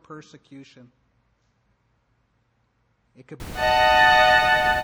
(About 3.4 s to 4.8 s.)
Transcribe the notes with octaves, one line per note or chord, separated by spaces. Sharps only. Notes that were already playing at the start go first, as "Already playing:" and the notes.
D#5 F#5 A5